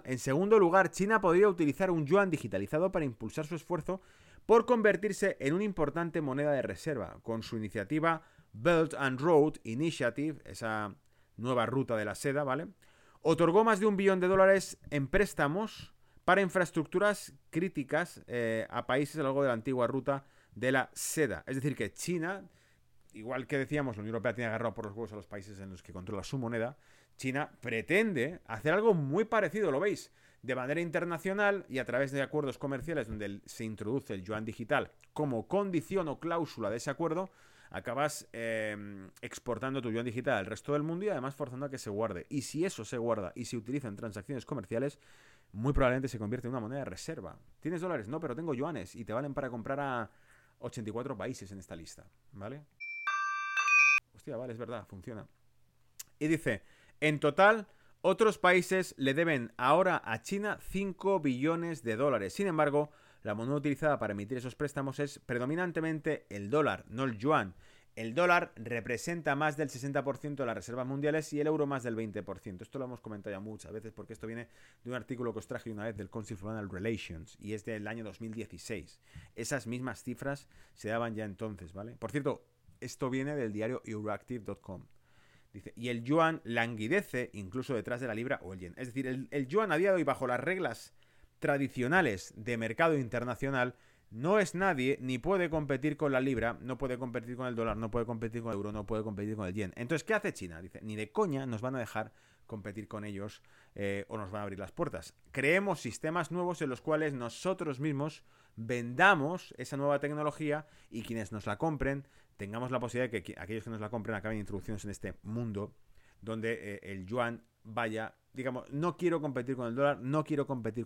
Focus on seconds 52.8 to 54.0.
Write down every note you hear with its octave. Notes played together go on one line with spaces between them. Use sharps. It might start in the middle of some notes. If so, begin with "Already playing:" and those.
Already playing: D7
D6 G6
D6 G6 E7
D#7
D7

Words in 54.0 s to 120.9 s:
Hostia, vale, es verdad, funciona. Y dice, en total, otros países le deben ahora a China 5 billones de dólares. Sin embargo, la moneda utilizada para emitir esos préstamos es predominantemente el dólar, no el yuan. El dólar representa más del 60% de las reservas mundiales y el euro más del 20%. Esto lo hemos comentado ya muchas veces porque esto viene de un artículo que os traje una vez del Council for Relations y es del año 2016. Esas mismas cifras se daban ya entonces, ¿vale? Por cierto, esto viene del diario Euroactive.com. Dice, y el yuan languidece incluso detrás de la libra o el yen. Es decir, el, el yuan a día de hoy, bajo las reglas tradicionales de mercado internacional, no es nadie ni puede competir con la libra, no puede competir con el dólar, no puede competir con el euro, no puede competir con el yen. Entonces, ¿qué hace China? Dice, ni de coña nos van a dejar competir con ellos eh, o nos van a abrir las puertas. Creemos sistemas nuevos en los cuales nosotros mismos vendamos esa nueva tecnología y quienes nos la compren tengamos la posibilidad de que aquellos que nos la compren acaben introducidos en este mundo donde eh, el yuan vaya, digamos, no quiero competir con el dólar, no quiero competir